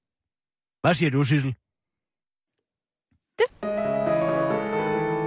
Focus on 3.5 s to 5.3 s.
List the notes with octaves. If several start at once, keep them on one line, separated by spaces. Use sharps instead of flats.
G#3 D#5
E5
C#3
E3 D#5
C#5
C#3
B4
G#3 A4
D#3 A4
B4
A4
E3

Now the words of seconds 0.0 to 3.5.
Hvad siger du, Sissel? Det